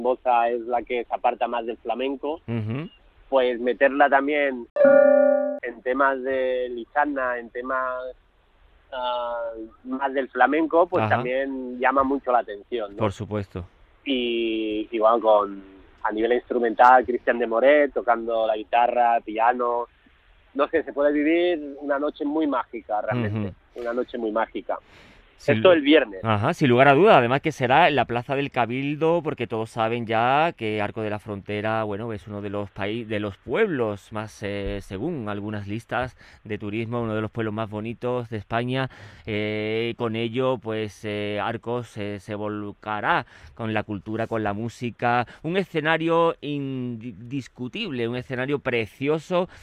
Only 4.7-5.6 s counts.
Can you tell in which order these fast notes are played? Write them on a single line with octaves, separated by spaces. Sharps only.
D5 C#5 C4